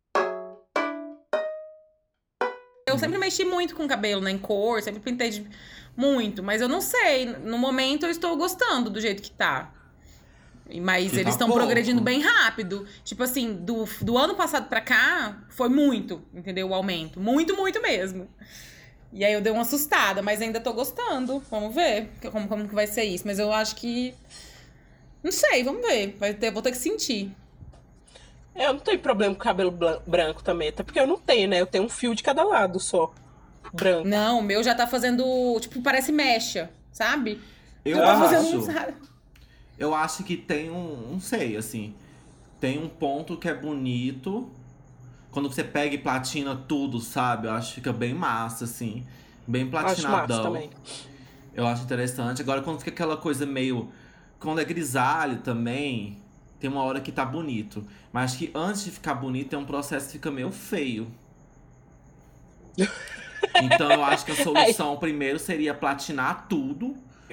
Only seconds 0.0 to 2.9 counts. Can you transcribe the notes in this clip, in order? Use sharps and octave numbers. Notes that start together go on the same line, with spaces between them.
F#3 G#4 E5
D4 E4
D#5
B4